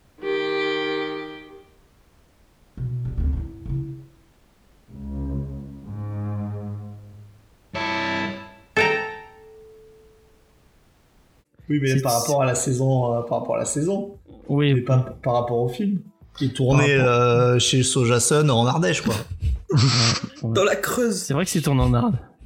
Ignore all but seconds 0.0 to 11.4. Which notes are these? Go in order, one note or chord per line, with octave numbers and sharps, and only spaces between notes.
D#3 G4
B2
D3 B3
D2 C4
G#2 E4
C#3 E4
C#2
G#2
G2 E4 C#5 A5
A4 G5 A#5